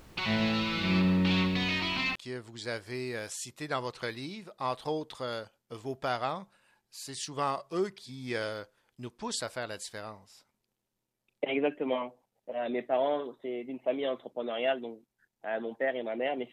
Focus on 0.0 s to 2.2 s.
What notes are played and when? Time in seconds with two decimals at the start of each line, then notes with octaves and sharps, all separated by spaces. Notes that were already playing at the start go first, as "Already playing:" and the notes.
0.19 F#3
0.25 A2 E3
0.78 F#2
1.26 E3
1.30 F#3
1.56 B3
1.68 D#4
1.82 E4
1.97 C4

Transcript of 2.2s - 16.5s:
que vous avez euh, cités dans votre livre, entre autres euh, vos parents. C'est souvent eux qui euh, nous poussent à faire la différence. Exactement. Mes parents, c'est d'une famille entrepreneuriale, donc mon père et ma mère, mais